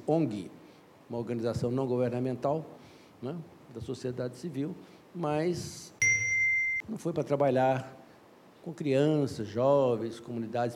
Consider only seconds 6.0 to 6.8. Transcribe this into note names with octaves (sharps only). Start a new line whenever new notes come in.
C7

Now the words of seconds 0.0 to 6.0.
ONG, uma organização não governamental né, da sociedade civil, mas